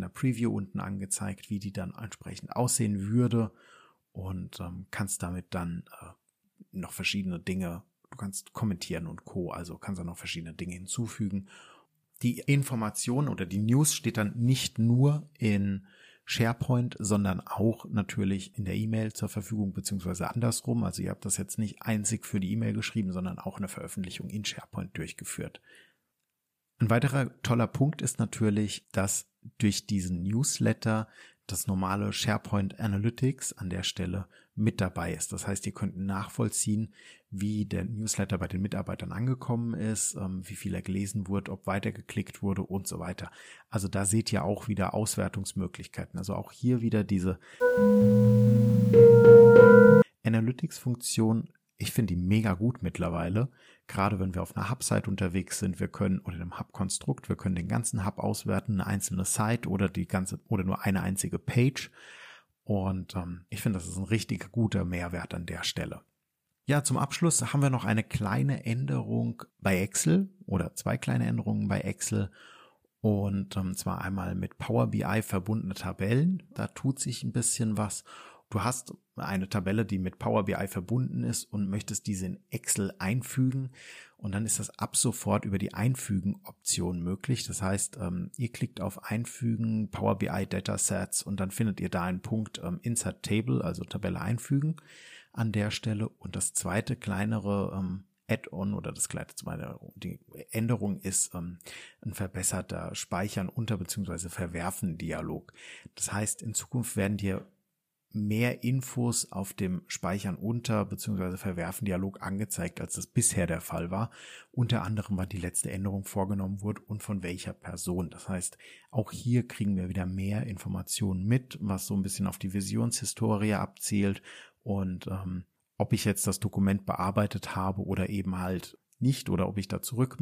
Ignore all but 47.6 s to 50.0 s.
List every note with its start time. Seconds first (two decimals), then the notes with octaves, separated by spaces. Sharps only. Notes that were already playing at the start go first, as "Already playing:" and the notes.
Already playing: B4
47.77 G#3
48.01 A#2
48.24 A#2
48.47 A#3
48.70 F#3
48.94 B2 A#4
49.17 G#3
49.25 A#4
49.40 B2
49.56 B4
49.63 G#3
49.86 D#3